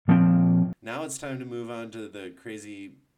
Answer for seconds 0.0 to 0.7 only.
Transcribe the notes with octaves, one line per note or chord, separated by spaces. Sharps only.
A#2 F3 C4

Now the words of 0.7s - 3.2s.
now it's time to move on to the crazy